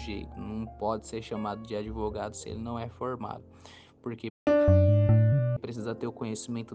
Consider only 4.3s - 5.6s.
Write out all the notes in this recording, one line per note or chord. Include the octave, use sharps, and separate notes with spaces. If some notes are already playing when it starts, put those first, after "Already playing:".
D4
F#2
G#2
A2
C#3
B2